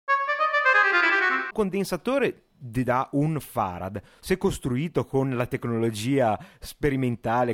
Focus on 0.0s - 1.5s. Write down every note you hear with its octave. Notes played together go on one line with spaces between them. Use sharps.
C#5
D5
D#5
D5
C5
G#4
G4
F4
E4
G4
F#4
C4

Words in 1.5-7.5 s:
condensatore da un farad, se costruito con la tecnologia sperimentale